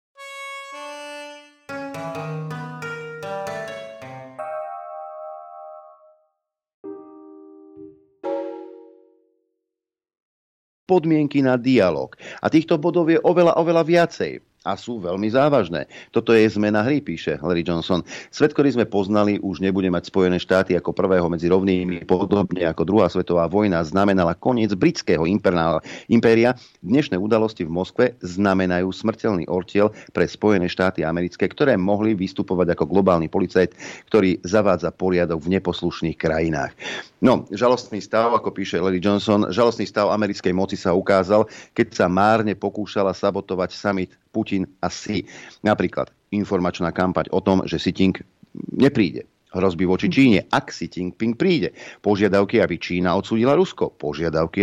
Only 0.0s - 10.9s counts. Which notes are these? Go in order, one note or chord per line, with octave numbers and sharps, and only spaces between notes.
C#5
D4
C#4
E3
D#3
B3
A#4
G3
A3
C#5
C3
D#5 F5 G5 C#6 D#6 E6
D#4 G4
E4 F#4 A#4 C#5 G#5 A#5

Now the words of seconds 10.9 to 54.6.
podmienky na dialog. A týchto bodov je oveľa, oveľa viacej a sú veľmi závažné. Toto je zmena hry, píše Larry Johnson. Svet, ktorý sme poznali, už nebude mať Spojené štáty ako prvého medzi rovnými, podobne ako druhá svetová vojna znamenala koniec britského impéria. Dnešné udalosti v Moskve znamenajú smrteľný ortiel pre Spojené štáty americké, ktoré mohli vystupovať ako globálny policajt, ktorý zavádza poriadok v neposlušných krajinách. No, žalostný stav, ako píše Larry Johnson, žalostný stav americkej moci sa ukázal, keď sa márne pokúšala sabotovať summit Putin a Xi. Napríklad informačná kampaň o tom, že Xi Jinping nepríde hrozby voči Číne, ak si Jinping príde. Požiadavky, aby Čína odsúdila Rusko. Požiadavky,